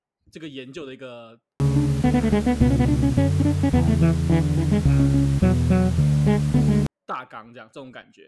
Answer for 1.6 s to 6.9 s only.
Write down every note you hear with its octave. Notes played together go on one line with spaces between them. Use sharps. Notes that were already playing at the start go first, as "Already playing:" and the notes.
Already playing: D2 C#3
D4
D2 D3 B3
B3
A3
G#3
B3
C#2 B2 B3
C#4
B3
D4
C#4
F#2 D3 C#4
C#4
D4
C#4
E2 C#3 B3
A3
E3
E2 D3 E3
E3
G#3
C#2 C#3
C#4
C#4
E2 B2 F#3
F#3
D2 D3
G#3
D2 D3 B3
G#3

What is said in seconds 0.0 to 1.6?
这个研究的一个